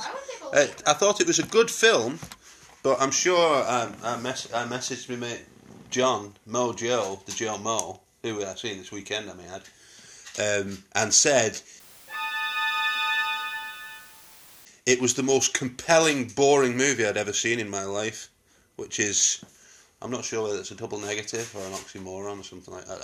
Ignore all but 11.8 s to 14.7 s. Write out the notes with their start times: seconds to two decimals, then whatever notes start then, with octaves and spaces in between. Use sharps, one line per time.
12.12 A5 D#6 F#6 A6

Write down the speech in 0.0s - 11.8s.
I Uh, I thought it was a good film, but I'm sure um, I, mess- I messaged my mate John Mo Joe, the Joe Mo, who I seen this weekend. I mean, add, um, and said